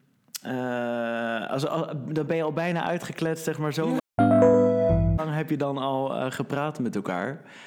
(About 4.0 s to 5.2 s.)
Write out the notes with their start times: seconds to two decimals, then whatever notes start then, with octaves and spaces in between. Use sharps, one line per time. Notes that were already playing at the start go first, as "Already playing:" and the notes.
4.18 A2 G3 B3 D4 F5
4.31 E5
4.42 B4
4.54 B4
4.90 A1 G2 E3